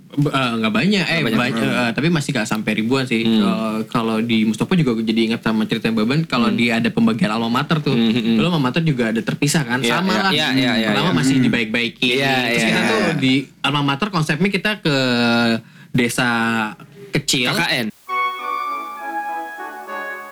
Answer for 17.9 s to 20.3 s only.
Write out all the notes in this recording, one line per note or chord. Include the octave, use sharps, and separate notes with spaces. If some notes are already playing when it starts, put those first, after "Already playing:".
B3 F#4 C#6
B3 D4 F#4 D6
A3 C#4 E4
A3 C#4 E4 G#5
B3 E4
A3 D4 F#4
G#3 D4 F#4 C#5